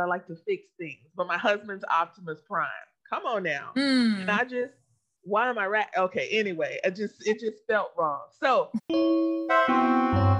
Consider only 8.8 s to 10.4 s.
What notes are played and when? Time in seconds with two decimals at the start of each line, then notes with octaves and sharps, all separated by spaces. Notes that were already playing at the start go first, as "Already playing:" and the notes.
8.90 E4 C#5
9.49 C5 E5 F#5
9.68 B3 C4 E4 F#4
10.13 G2 C#5